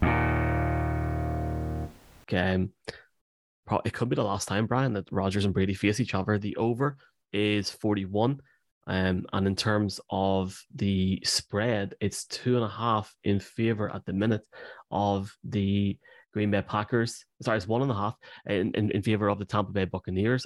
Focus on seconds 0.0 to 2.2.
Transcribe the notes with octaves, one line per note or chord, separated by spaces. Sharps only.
D#2 A#2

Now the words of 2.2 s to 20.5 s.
Um, it could be the last time, Brian, that Rodgers and Brady face each other. The over is 41. Um, and in terms of the spread, it's two and a half in favor at the minute of the Green Bay Packers. Sorry, it's one and a half in, in, in favor of the Tampa Bay Buccaneers